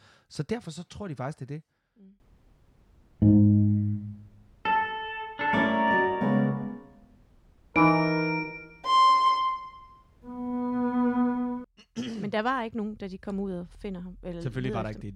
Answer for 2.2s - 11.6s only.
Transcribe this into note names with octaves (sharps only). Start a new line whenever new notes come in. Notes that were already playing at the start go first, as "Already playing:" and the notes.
G#2
A4 A5
D4 A4
A3 C#4 E4 A#4 C#5 D5
F#4 D#5
C#3 G#3 B3
E3 D#4 A#4 D7
C6
B3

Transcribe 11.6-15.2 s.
Men der var ikke nogen, da de kom ud og finder ham. Eller Selvfølgelig var der ikke det.